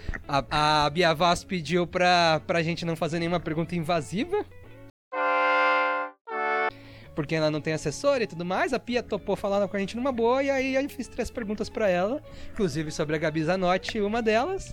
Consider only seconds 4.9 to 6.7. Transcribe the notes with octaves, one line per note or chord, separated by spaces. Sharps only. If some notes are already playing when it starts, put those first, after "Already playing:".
D4 G4 C5 F5
A3 D4 F#4 A4